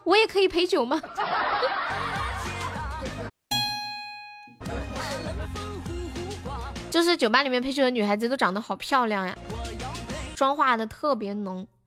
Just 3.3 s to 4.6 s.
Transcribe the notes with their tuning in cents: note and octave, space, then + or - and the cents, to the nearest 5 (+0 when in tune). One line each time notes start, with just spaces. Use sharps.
G#5 +0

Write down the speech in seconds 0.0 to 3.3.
我也可以陪酒吗？